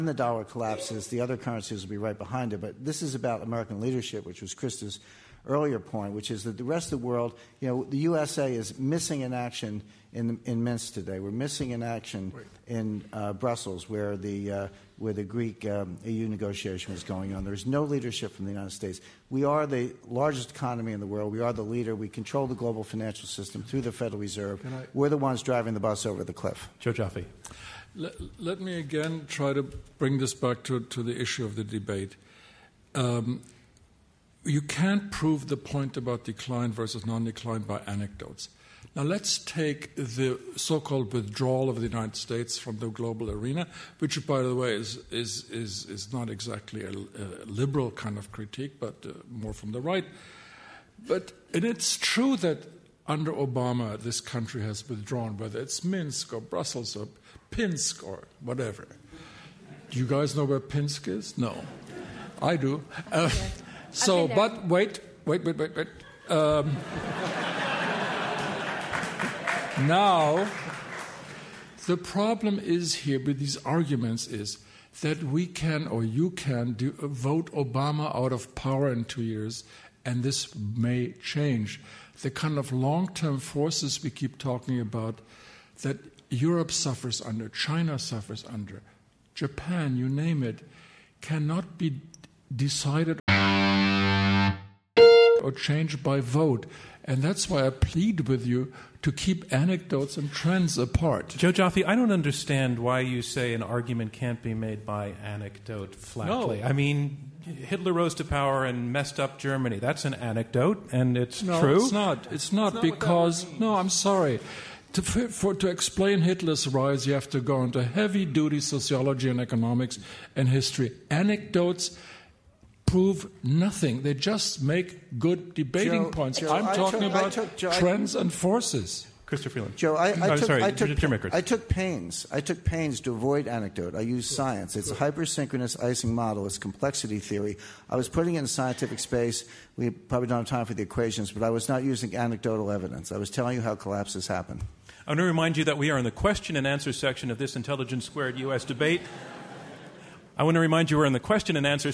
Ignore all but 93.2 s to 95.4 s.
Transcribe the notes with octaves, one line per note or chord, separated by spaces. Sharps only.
G2
A#4 F5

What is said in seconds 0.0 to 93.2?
the dollar collapses, the other currencies will be right behind it. But this is about American leadership, which was Chrystia's earlier point, which is that the rest of the world, you know, the USA is missing in action in, in Minsk today. We're missing in action in uh, Brussels, where the uh, where the Greek um, EU negotiation is going on. There's no leadership from the United States. We are the largest economy in the world. We are the leader. We control the global financial system through the Federal Reserve. I- We're the ones driving the bus over the cliff. Joe Joffe. Let, let me again try to bring this back to, to the issue of the debate. Um, you can't prove the point about decline versus non decline by anecdotes. Now let's take the so-called withdrawal of the United States from the global arena, which, by the way, is is is, is not exactly a, a liberal kind of critique, but uh, more from the right. But and it's true that under Obama, this country has withdrawn, whether it's Minsk or Brussels or Pinsk or whatever. Do you guys know where Pinsk is? No, I do. Uh, so, but wait, wait, wait, wait, wait. Um, now, the problem is here with these arguments is that we can or you can do, vote Obama out of power in two years, and this may change. The kind of long term forces we keep talking about that Europe suffers under, China suffers under, Japan, you name it, cannot be decided